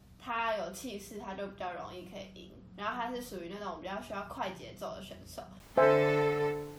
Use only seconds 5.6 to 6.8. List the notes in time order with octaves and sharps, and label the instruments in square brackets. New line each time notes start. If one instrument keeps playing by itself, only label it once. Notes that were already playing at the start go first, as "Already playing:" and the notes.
[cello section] D3 A4 [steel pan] C5 E5 G#5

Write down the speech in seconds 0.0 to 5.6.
他有气势，他就比较容易可以赢，然后他是属于那种比较需要快节奏的选手，